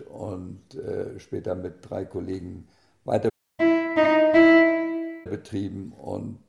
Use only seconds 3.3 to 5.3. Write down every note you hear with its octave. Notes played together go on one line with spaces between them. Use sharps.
E4
D#4
E4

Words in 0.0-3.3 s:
und äh, später mit drei Kollegen weiter